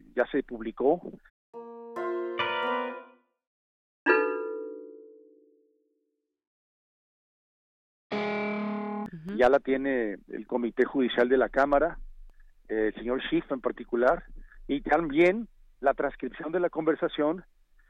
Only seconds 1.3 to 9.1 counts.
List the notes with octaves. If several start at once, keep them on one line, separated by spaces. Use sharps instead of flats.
A#3
F4 C5 E5
A#4 B4 D5
B3 C4
D4 D#4 F4 F#4 A4 B4
G#3 G#4 D#5 E5